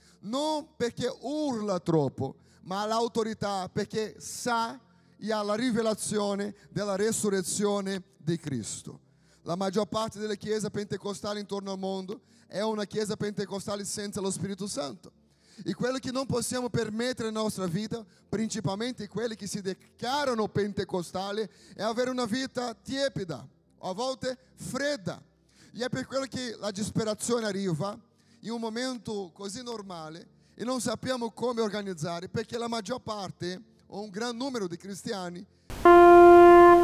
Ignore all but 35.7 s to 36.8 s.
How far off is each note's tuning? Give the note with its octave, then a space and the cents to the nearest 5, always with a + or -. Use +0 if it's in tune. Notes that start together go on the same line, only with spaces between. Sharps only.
F4 -5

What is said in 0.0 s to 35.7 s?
Non perché urla troppo, ma l'autorità perché sa e ha la rivelazione della resurrezione di Cristo. La maggior parte delle chiese pentecostali intorno al mondo è una chiesa pentecostale senza lo Spirito Santo. E quello che non possiamo permettere nella nostra vita, principalmente quelli che si dichiarano pentecostali, è avere una vita tiepida, a volte fredda. E è per quello che la disperazione arriva in un momento così normale e non sappiamo come organizzare, perché la maggior parte, o un gran numero di cristiani,